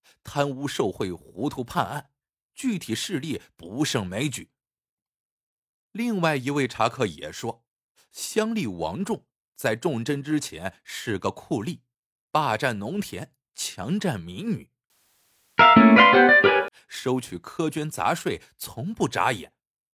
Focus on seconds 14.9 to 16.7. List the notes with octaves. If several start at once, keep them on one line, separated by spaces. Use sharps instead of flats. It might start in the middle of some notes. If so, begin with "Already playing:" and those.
A#4 E5 F5
A3 A#3 C#4 E4
B4 D5 F5 F#5 C6
B3 G4 C5 F#5
D5
G4 A#4 B4 C#5 G#5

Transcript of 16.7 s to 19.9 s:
收取苛捐杂税，从不眨眼。